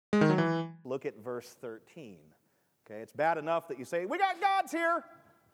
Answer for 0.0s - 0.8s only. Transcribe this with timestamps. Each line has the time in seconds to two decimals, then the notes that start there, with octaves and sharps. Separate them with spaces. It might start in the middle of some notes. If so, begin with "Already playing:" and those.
0.13 G#3
0.21 D#3
0.30 F#3
0.38 E3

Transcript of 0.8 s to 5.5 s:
Look at verse 13. Okay, it's bad enough that you say, We got gods here.